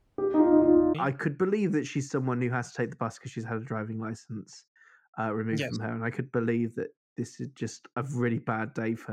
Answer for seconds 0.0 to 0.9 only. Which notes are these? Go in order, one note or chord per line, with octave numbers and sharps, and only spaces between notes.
G4
D#4
F4
D#4
F4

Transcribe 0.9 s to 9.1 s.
yeah. I could believe that she's someone who has to take the bus because she's had a driving license uh, removed Yes. from her, and I could believe that this is just a really bad day for